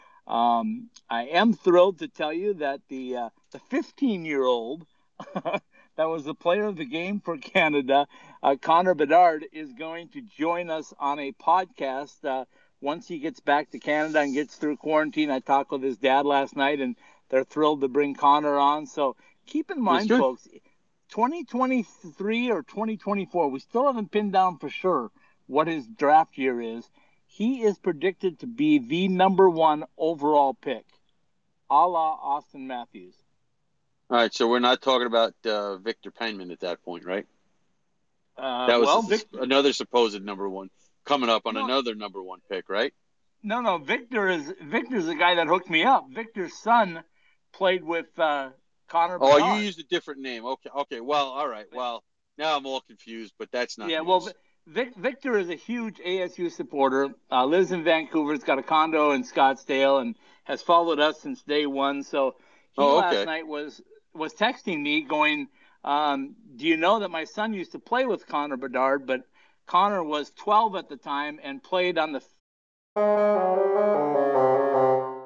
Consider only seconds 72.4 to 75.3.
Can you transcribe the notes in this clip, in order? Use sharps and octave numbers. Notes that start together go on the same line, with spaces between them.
G#3
G#3
F#3
G3
G#3
D3
C#3
C3
C#3
C3